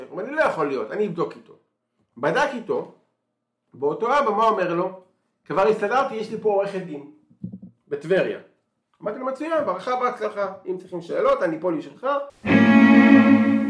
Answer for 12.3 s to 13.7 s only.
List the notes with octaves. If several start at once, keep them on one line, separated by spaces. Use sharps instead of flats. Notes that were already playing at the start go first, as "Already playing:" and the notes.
A2 A#3 C#4